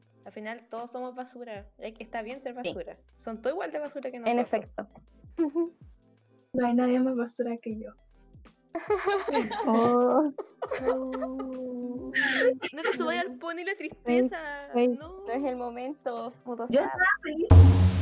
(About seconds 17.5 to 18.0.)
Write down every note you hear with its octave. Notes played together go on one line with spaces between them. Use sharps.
F#2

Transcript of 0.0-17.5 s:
al final todos somos basura. Está bien ser basura. Son todos igual de basura que nosotros. En efecto. No hay nadie más basura que yo. Oh, No. No te subas al pony la tristeza. No, No es el momento. Yo estaba feliz